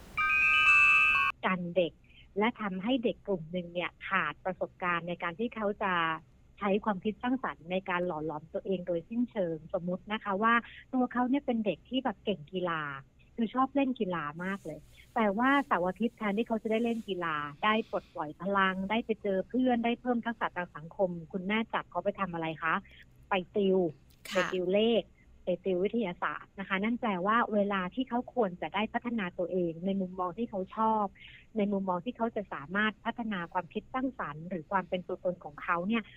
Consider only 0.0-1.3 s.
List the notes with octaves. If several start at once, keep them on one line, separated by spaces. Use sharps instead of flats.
D#6 G6 D7
D#7
E7
F#7
D6 F#6 E7
C#6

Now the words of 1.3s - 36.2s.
กันเด็กและทำให้เด็กกลุ่มหนึ่งเนี่ยขาดประสบการณ์ในการที่เขาจะใช้ความคิดสร้างสรรค์ในการหล่อหลอมตัวเองโดยสิ้นเชิงสมมุตินะคะว่าตัวเขาเนี่ยเป็นเด็กที่แบบเก่งกีฬาคือชอบเล่นกีฬามากเลยแต่ว่าเสาร์อาทิตย์แทนที่เขาจะได้เล่นกีฬา ได้ปลดปล่อยพลัง ได้ไปเจอเพื่อนได้เพิ่มทักษะทางสังคม คุณแม่จับเขาไปทำอะไรคะไปติวไปติวเลขไปติววิทยาศาสตร์นะคะ นั่นแปลว่าเวลาที่เขาควรจะได้พัฒนาตัวเอง ในมุมมองที่เขาชอบในมุมมองที่เขาจะสามารถพัฒนาความคิดสร้างสรรค์ หรือความเป็นตัวตนของเขาเนี่ย